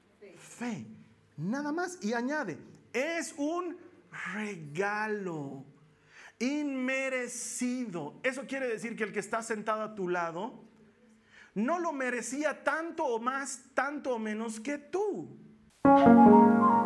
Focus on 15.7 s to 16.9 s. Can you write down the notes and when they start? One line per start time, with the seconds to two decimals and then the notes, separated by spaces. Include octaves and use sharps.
15.84 C#4 G#5
16.01 F5
16.06 A#3
16.16 G#5
16.26 G#3
16.31 A#5
16.60 C6
16.69 A#5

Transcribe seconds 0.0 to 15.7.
fe. Nada más. Y añade, es un regalo inmerecido. Eso quiere decir que el que está sentado a tu lado no lo merecía tanto o más, tanto o menos que tú.